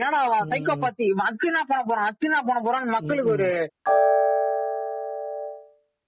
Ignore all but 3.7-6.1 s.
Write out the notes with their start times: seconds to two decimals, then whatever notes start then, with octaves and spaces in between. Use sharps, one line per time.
3.86 A4 D5 E5 G5 D6 G#6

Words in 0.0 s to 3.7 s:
என்னடா சைக்கோ பாத்தி என்ன பண்ண போறான் பண்ண போறான்னு மக்களுக்கு ஒரு